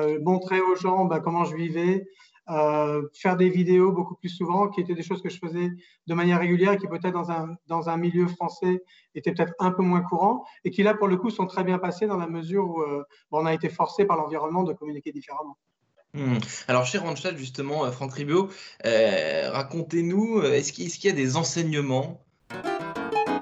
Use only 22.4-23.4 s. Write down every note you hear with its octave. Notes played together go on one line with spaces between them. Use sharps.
A#2 F#3
E4 F4 G4
E3 G3
F#2 A2 A#3
A4 G#5
F#2 B3 D#4 G#4